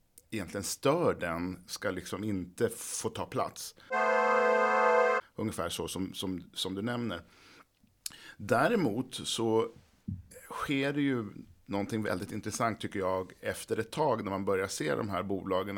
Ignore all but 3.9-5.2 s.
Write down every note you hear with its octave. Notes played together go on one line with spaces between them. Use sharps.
A3 B3 C5